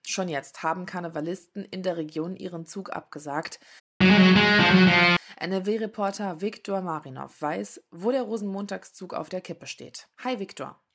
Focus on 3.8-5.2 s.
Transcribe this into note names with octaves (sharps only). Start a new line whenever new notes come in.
F#3
G#3
F#3
G#3
F3
F#3
F3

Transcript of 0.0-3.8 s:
Schon jetzt haben Karnevalisten in der Region ihren Zug abgesagt.